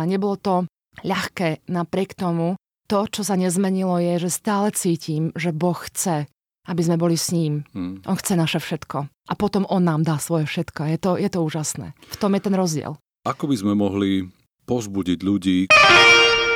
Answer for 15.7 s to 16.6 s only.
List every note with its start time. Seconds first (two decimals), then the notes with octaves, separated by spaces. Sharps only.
15.71 D#5
15.77 D5
15.83 G4
15.90 F4
15.96 A#4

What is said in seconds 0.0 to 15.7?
a nebolo to ľahké napriek tomu. To, čo sa nezmenilo, je, že stále cítim, že Boh chce, aby sme boli s ním. Hmm. On chce naše všetko. A potom on nám dá svoje všetko. Je to, je to úžasné. V tom je ten rozdiel. Ako by sme mohli pozbudiť ľudí,